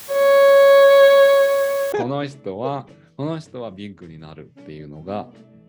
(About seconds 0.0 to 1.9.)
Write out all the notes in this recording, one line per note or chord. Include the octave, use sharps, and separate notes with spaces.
C#5